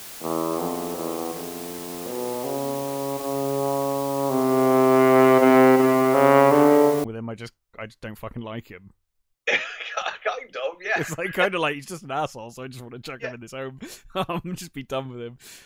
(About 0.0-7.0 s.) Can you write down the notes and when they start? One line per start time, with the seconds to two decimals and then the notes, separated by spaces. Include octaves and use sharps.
0.22 E2
0.59 F2
0.96 E2
1.34 F2
2.07 B2
2.44 C#3
3.19 C#3
4.30 C3
5.40 C3
5.78 C3
6.14 C#3
6.51 D3